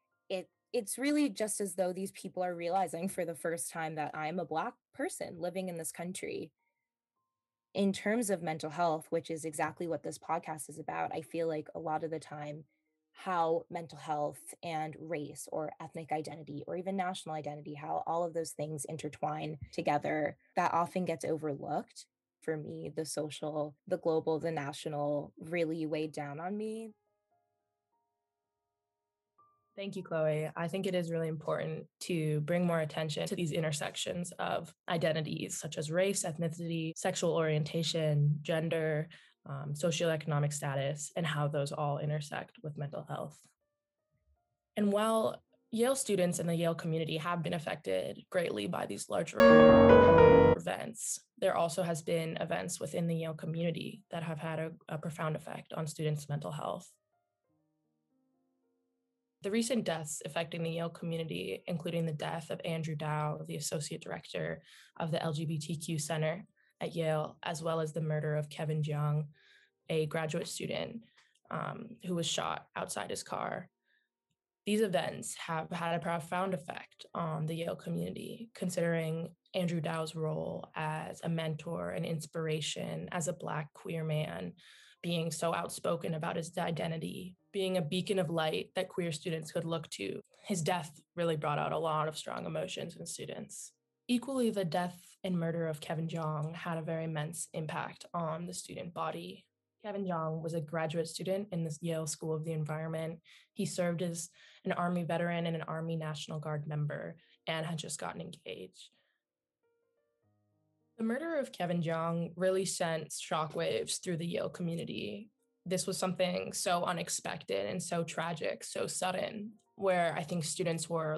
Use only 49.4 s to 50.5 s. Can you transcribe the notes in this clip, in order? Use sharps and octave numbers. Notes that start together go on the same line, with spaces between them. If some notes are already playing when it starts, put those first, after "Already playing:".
Already playing: A#3 C#5
D#3
C#5
F#1
G#3 B4
E3
A#4
F#1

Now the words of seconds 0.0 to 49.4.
it it's really just as though these people are realizing for the first time that I'm a black person living in this country. In terms of mental health, which is exactly what this podcast is about, I feel like a lot of the time how mental health and race or ethnic identity or even national identity, how all of those things intertwine together, that often gets overlooked. For me, the social, the global, the national really weighed down on me Thank you, Chloe. I think it is really important to bring more attention to these intersections of identities such as race, ethnicity, sexual orientation, gender, um, socioeconomic status, and how those all intersect with mental health. And while Yale students and the Yale community have been affected greatly by these larger